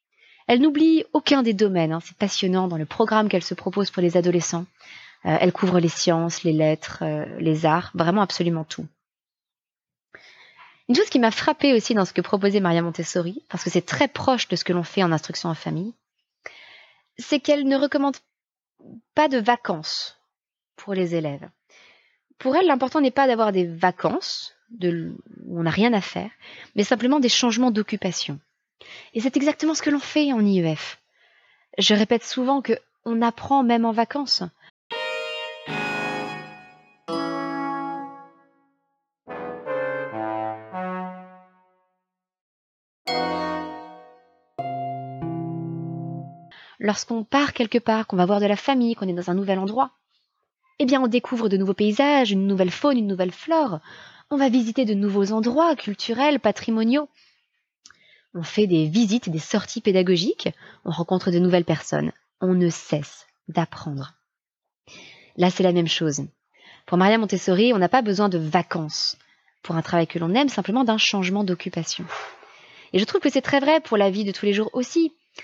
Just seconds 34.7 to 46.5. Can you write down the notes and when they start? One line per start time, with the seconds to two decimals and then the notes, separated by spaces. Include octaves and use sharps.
34.92 A#4 C5 D#5
35.68 D#2 G#3 F#4 G#5
37.08 E3 C#4 B5
39.28 B1 E2 G2 A3 B3
39.66 C#3 D4 A4 C5
40.12 A2
40.73 F#3
43.07 F2 D#4 F#4 B4 F5 F#5
44.59 C3 F5
45.22 E3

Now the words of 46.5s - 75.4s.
Lorsqu'on part quelque part, qu'on va voir de la famille, qu'on est dans un nouvel endroit, eh bien on découvre de nouveaux paysages, une nouvelle faune, une nouvelle flore. On va visiter de nouveaux endroits culturels, patrimoniaux. On fait des visites, des sorties pédagogiques, on rencontre de nouvelles personnes. On ne cesse d'apprendre. Là, c'est la même chose. Pour Maria Montessori, on n'a pas besoin de vacances pour un travail que l'on aime, simplement d'un changement d'occupation. Et je trouve que c'est très vrai pour la vie de tous les jours aussi.